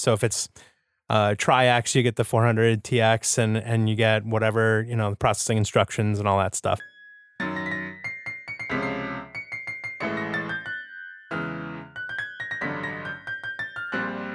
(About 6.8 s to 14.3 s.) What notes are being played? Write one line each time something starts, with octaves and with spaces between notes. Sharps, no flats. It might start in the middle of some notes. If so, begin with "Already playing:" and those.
Already playing: G#6
F#2 D#3 F#3 A6
A#6
B6
A#6
C7
C7
C#7
C7
C#2 C3 F3 G#3 C#4 B6
C7
C#7
C7
C7
C7
A1 A2 E3 G#3 C#7
A#6
A6
G6
F#6
E2 C#3 E3 G#3 F6
F#6
G6
G#6
A#6
A#6
A1 G2 D3 F#3 B6
A#6
G6
G6
G6
A6
F6
A#1 A#2 G3 C4 F#6